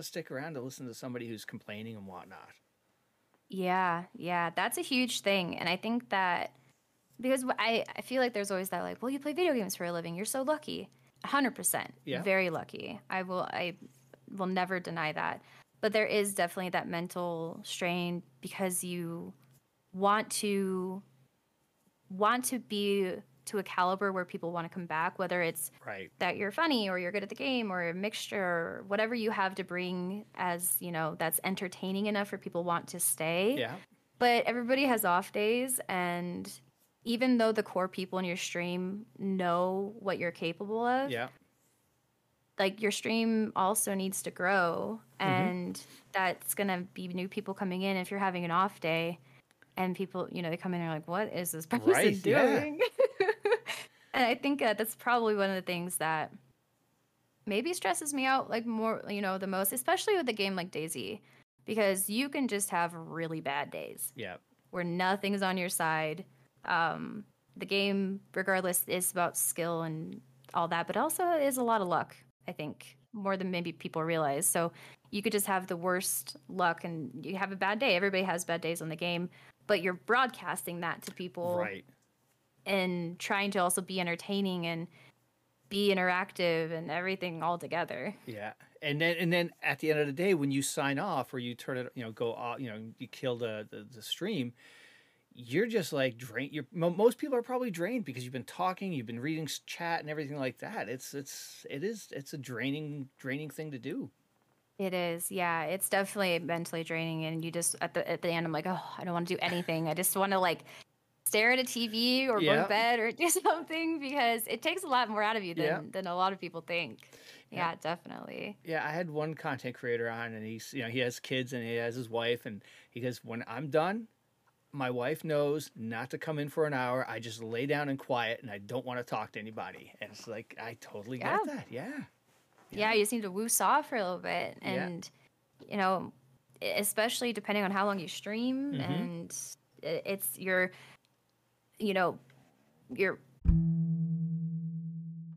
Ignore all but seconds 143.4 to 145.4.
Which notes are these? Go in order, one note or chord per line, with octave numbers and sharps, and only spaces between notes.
D#3 E3